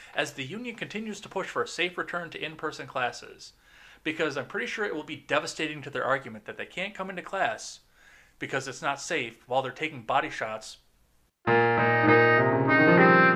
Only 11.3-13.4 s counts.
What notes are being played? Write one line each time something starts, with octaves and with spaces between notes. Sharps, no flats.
A#2 F4
A#2 D#4
G#2
A#2 D#4
C3
C#3
C#3 D#4
D#3
F3
G3 C4